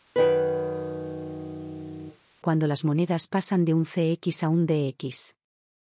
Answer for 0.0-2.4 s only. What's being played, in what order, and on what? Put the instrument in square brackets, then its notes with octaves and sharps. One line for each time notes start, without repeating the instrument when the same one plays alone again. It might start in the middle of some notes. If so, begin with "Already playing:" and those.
[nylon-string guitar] F#2 D#3 B4